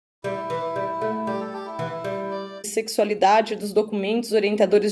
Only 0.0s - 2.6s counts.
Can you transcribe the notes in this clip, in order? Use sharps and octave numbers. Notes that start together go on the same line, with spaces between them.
G3 E4
E3
G3
A3
G3 G4
A4
G4
E4
E3
G3
D5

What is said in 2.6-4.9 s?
sexualidade dos documentos orientadores